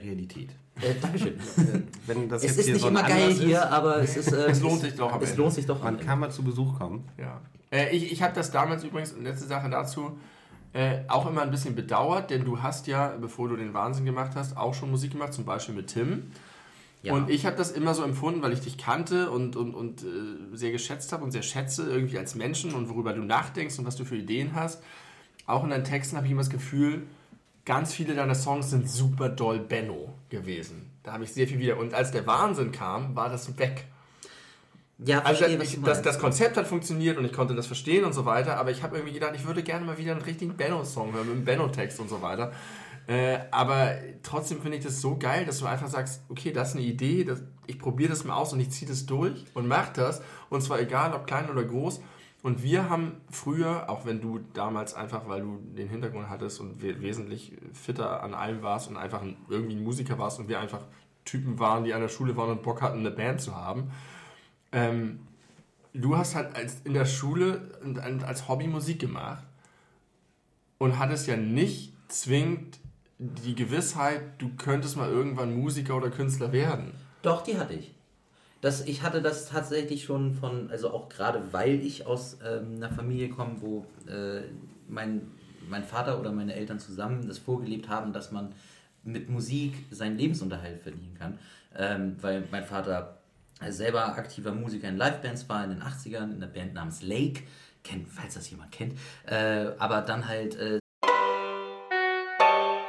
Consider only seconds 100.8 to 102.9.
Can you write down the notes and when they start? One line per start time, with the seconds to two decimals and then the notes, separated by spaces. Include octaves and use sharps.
101.03 G3 B4 C6
101.91 F#4
102.40 G3 C#5 D#5 A5